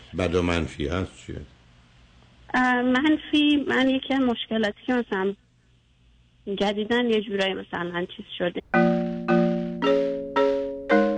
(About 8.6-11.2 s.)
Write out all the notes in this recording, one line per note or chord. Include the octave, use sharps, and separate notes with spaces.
F3 A#3 F4
F3 A#3 F4
C#4 G#4 C#5
C#4 G#4 C#5
G#3 D#4 A#4 C#5